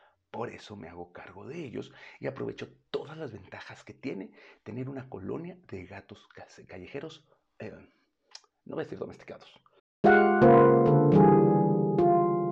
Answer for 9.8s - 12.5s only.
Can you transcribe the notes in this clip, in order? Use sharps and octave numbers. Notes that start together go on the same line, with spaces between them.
G#3 F4 G4 F5 F#5
C#3 A#3 F4 B4 C5
D3 A4
E3 G3 G#4
F4